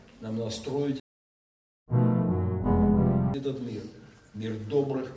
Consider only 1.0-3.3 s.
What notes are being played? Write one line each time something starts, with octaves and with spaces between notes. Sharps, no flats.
B2 D#3 F3 A3
F#2 A#2 F#3
F1 E2 B2 G#3 B3
C3 F3 G3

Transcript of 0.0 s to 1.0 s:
Нам надо строить